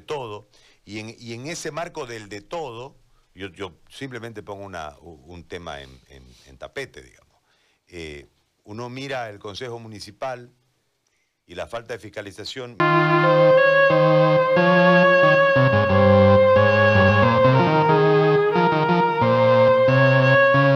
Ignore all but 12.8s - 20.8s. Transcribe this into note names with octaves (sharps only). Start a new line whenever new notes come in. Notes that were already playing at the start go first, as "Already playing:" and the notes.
Already playing: D#3 F4
C5
C#5
D#3 C5
F3 C#5
D#3
C3
G#2
G2 C5
G#2 C#5
G2
G#2
A#2 C5
C3
F3 A#4
D#3
D#3 G#4
F3 A#4
D#3
F3
A#2 C5
C3 C#5
C#5
C#3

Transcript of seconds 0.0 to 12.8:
todo. Y en, y en ese marco del de todo, yo, yo simplemente pongo una- un tema en, en- en tapete, digamos. Eh, uno mira el Consejo Municipal y la falta de fiscalización,